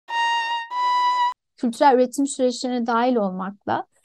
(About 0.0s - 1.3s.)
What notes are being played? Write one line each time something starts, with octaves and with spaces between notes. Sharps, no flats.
A#5
B5